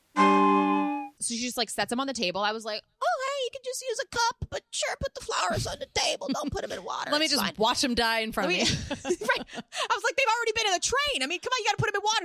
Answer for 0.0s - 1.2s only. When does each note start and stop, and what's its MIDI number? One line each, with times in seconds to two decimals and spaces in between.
0.17 0.84 55
0.17 1.05 62
0.17 1.05 80
0.17 0.76 84